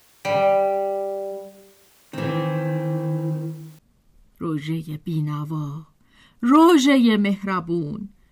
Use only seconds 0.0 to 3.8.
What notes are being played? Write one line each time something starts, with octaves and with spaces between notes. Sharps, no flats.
G3
D#3 E3 C4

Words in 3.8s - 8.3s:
روژه بینوا روژه مهربون